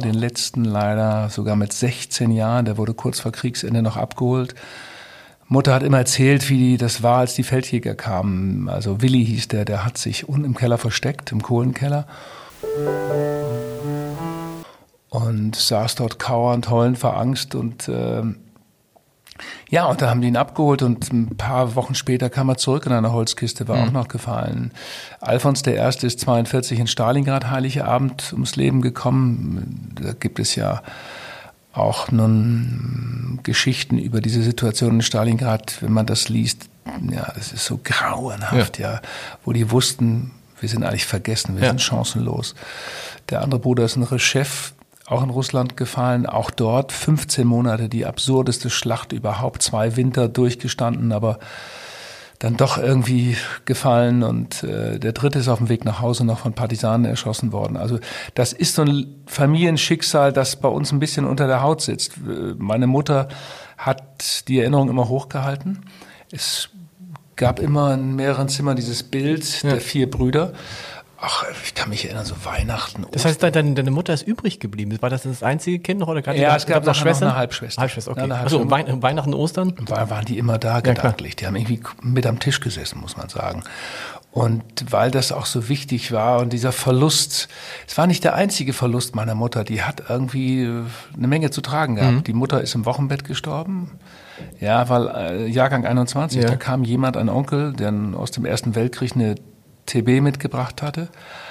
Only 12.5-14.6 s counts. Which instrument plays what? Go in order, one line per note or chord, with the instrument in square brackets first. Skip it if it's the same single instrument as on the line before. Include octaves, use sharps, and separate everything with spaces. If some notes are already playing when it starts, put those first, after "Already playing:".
[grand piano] A4
[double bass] D3
[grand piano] G4 B4
[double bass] D3 [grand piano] A4 D5
[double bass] B2
D3
E3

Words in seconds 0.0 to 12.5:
den letzten leider sogar mit 16 Jahren. Der wurde kurz vor Kriegsende noch abgeholt. Mutter hat immer erzählt, wie das war, als die Feldjäger kamen. Also Willi hieß der, der hat sich unten im Keller versteckt, im Kohlenkeller